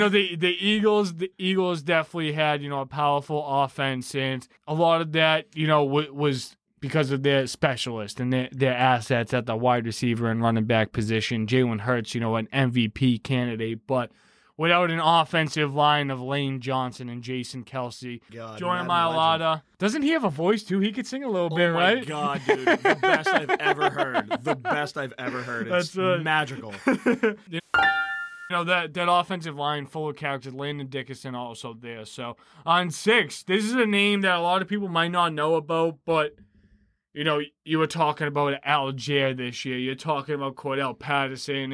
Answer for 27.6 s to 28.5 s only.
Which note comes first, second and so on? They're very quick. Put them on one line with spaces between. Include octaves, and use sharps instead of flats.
F6 G5 A6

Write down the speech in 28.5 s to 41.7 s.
know, that, that offensive line full of characters. Landon Dickerson also there. So on six, this is a name that a lot of people might not know about, but you know, you were talking about Allgeier this year. You're talking about Cordell Patterson